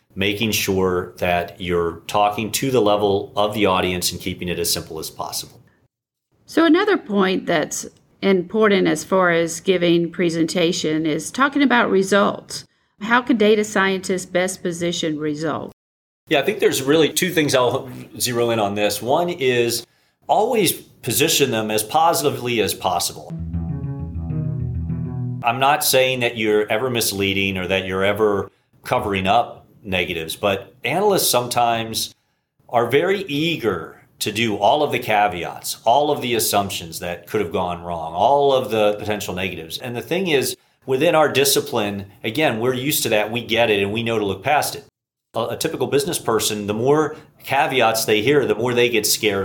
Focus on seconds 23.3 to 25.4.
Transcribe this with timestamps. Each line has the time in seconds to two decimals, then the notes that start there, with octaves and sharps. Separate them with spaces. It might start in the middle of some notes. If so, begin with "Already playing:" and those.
Already playing: E3
23.38 E2
23.53 E2
23.69 C#3
23.83 C#3
23.99 E2
24.14 E2
24.30 B2 D#3
24.44 B2
24.59 E2
24.74 E2
24.89 B2 E3
25.05 B2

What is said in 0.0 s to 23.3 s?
making sure that you're talking to the level of the audience and keeping it as simple as possible. So, another point that's important as far as giving presentation is talking about results. How can data scientists best position results? Yeah, I think there's really two things I'll zero in on this. One is always position them as positively as possible.